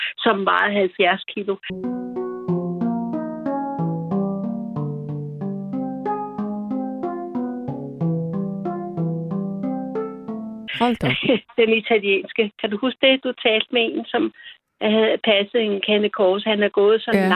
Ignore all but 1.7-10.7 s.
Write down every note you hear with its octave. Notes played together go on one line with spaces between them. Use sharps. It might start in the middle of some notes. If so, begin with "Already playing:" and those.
Already playing: F#3
B3
F#4
F3
A#3
D#4
C#4
E3
G3
A#3
D3
D3
G3
C4
G#4
G#3
C4
F4
B3
C#3
E3
G3
F4
E3
G3
C4
A4
A3